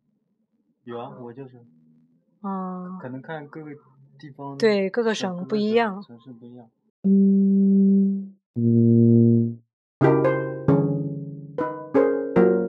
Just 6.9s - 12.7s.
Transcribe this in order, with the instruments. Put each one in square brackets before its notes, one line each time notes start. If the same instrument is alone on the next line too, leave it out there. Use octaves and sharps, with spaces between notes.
[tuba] G3
A#2
[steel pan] C#3 D#4 E4 F#4 G4 A#4
C5
D3 E3 G3 C#4 G#4
D#4 B4
C#4 G#4 A#4 C5
F#3 A#3 F4 A#4 C5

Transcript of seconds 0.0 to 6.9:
有啊，我就是，嗯，可能看各个地方。对各个省不一样城市不一样。